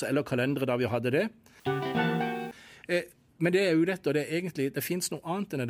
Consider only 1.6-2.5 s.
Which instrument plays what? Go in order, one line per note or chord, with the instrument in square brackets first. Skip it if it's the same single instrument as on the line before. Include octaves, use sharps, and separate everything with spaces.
[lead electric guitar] C#3 [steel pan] G4 F#5
[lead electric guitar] C4 E4
[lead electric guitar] E3 F3 [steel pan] A#3 F#5 A5
[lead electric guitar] F#4 [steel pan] G5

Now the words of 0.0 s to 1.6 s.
eller kalendere da vi hadde det.